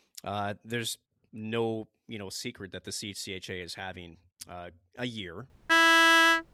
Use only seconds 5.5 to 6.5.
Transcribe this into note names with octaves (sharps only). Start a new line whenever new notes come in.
E4